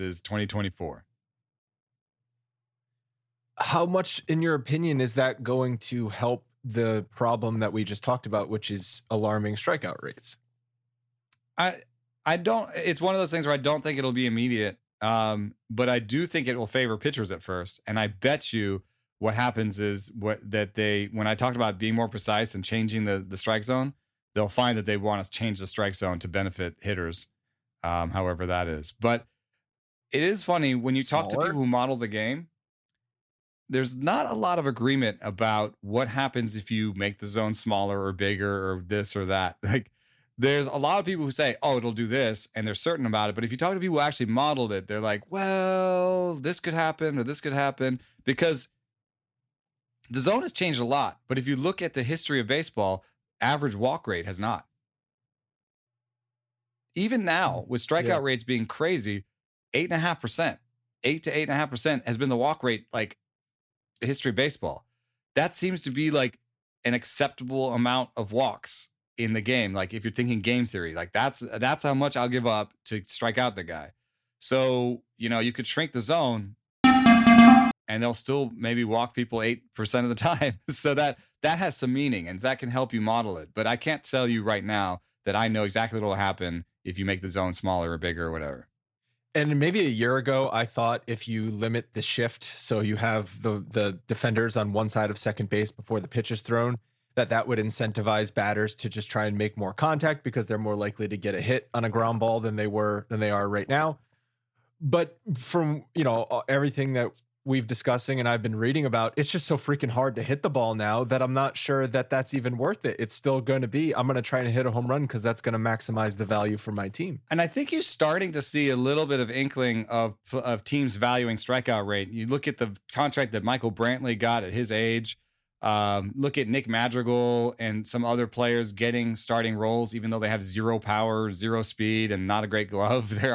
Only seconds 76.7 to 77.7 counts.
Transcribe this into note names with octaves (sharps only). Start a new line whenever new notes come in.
C4
A#3
A#3
A#3
C4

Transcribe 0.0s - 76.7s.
is 2024. how much in your opinion is that going to help the problem that we just talked about which is alarming strikeout rates I I don't. It's one of those things where I don't think it'll be immediate. Um, but I do think it will favor pitchers at first. And I bet you what happens is what that they when I talked about being more precise and changing the the strike zone, they'll find that they want to change the strike zone to benefit hitters, um, however that is. But it is funny when you talk to people who model the game. There's not a lot of agreement about what happens if you make the zone smaller or bigger or this or that. Like there's a lot of people who say, "Oh, it'll do this," and they're certain about it. But if you talk to people who actually modeled it, they're like, "Well, this could happen or this could happen," because the zone has changed a lot. But if you look at the history of baseball, average walk rate has not. Even now, with strikeout Yeah. rates being crazy, eight and a half percent, eight to eight and a half percent has been the walk rate like the history of baseball. That seems to be like an acceptable amount of walks in the game. Like if you're thinking game theory, like that's that's how much I'll give up to strike out the guy. So, you know, you could shrink the zone